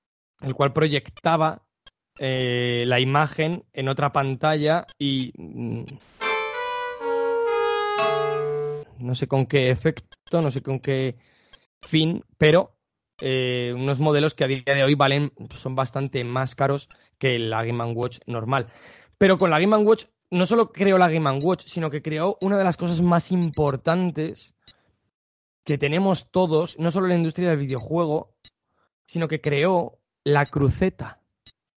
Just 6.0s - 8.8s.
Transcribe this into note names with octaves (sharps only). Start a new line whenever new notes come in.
A4 C5 D5 D6
B4
C#4 A#4
G#4
D3 E5 C#6